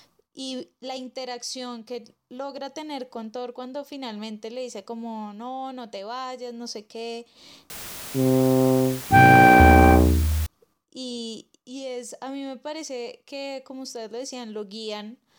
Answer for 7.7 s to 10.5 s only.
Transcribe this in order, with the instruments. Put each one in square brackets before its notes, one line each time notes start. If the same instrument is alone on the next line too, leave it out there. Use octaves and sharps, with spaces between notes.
[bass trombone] C3
[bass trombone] B1 [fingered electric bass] G#2 C3 [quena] G5
[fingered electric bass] D#2 A#3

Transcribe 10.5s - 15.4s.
Y, y es, a mí me parece que, como ustedes lo decían, lo guían